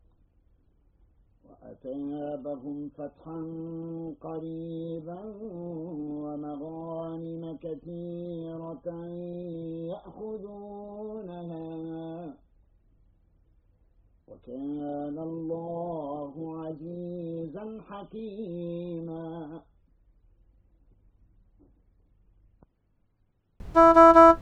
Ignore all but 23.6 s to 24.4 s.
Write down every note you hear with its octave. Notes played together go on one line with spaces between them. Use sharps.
E4
E4
E4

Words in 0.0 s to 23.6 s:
وأتابهم فتحا قريبا ومغانم كثيرة يأخذونها وكان الله عزيزا حكيما.